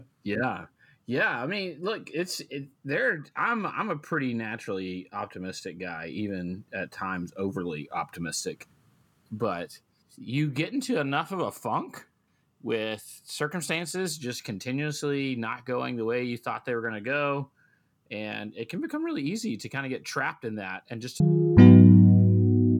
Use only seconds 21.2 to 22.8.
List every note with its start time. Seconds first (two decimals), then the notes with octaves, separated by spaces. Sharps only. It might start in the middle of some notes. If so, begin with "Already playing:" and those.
Already playing: D#3 F#3 F4 G#4
21.57 G#2 F#3 B3 D#4 F#4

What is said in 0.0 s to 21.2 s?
yeah. Yeah, I mean, look, it's it, there. I'm I'm a pretty naturally optimistic guy, even at times overly optimistic. But you get into enough of a funk with circumstances just continuously not going the way you thought they were going to go, and it can become really easy to kind of get trapped in that and just